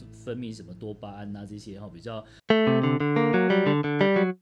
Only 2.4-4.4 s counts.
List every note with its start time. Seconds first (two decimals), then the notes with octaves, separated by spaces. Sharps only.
2.50 A3
2.67 C3
2.84 D3
3.00 D3
3.16 A#3
3.34 F#3
3.50 G3
3.67 D3
3.84 D3
4.01 G3
4.16 F#3